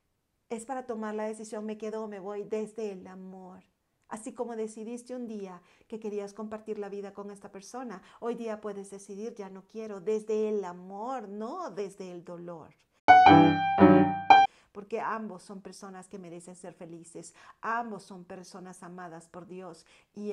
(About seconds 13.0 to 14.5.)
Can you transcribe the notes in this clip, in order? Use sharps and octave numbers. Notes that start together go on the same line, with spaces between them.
F#5
G2 E3 G5
G2 D#3 F#3
G5